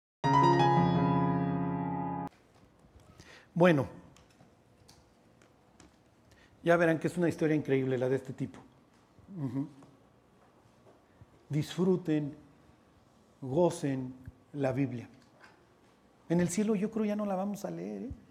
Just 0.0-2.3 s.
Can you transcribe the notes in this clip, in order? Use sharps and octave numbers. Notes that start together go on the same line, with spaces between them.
C#3 A#5
B5
F3 A#5
A#5
C#3 G#5
F2
C#3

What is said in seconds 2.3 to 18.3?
Bueno, ya verán que es una historia increíble la de este tipo. Disfruten, gocen la Biblia. En el cielo yo creo ya no la vamos a leer, ¿eh?